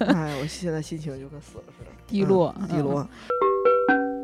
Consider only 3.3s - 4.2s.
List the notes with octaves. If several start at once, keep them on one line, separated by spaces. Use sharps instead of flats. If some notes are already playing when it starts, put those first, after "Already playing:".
Already playing: B4
G4
B4
C#4